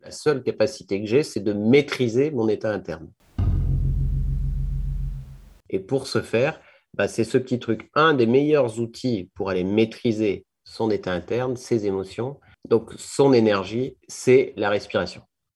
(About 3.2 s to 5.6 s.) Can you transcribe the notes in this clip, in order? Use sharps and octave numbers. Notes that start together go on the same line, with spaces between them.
F1 C#2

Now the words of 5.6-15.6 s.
Et pour ce faire, bah, c'est ce petit truc. Un des meilleurs outils pour aller maîtriser son état interne, ses émotions, donc son énergie, c'est la respiration.